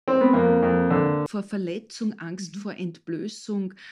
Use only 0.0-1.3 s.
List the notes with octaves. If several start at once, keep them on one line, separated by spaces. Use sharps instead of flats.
C4
B3
F2 A#3
F2
D3